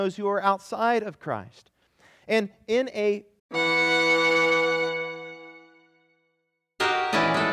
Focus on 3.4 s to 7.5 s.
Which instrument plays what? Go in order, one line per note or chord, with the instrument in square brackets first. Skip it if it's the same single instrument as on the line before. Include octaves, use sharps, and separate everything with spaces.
[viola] E3 F#5
[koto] F#4 G4 A#4 D#5 F5
A#2 E3 C#4 E4 D5 D#5
G#3 A4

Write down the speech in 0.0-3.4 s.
those who are outside of Christ. And in a,